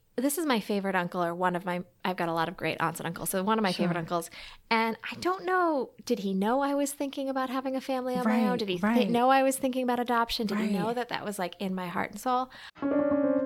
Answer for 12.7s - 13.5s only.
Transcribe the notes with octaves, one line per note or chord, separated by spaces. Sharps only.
C#4
D4
C#4
C#4
C4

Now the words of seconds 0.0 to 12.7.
this is my favorite uncle, or one of my, I've got a lot of great aunts and uncles. So one of my favorite uncles. And I don't know, did he know I was thinking about having a family on my own? Did he right. know I was thinking about adoption? Did he know that that was like in my heart and soul?